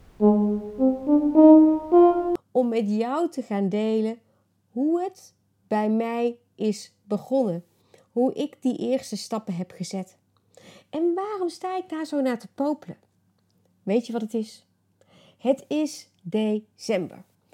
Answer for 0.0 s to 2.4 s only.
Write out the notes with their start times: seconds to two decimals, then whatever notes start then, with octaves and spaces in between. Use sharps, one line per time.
0.21 G#3
0.79 C4
1.07 D4
1.35 D#4
1.93 F4